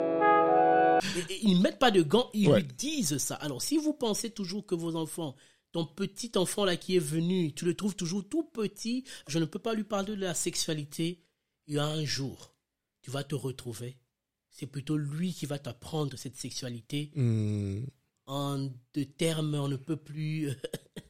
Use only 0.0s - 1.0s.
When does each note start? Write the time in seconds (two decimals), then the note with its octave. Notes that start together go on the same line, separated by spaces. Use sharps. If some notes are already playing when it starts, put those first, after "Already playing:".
Already playing: F#2 C#3 E3
0.20 G#4
0.48 F#5